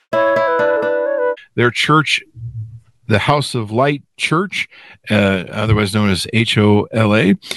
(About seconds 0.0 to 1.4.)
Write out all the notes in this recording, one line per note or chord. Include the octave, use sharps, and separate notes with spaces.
E4 C#5
E4
B4
D4
A4
D4 B4
C#5
B4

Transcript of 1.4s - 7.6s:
Their church the House of Light Church, uh, otherwise known as HOLA,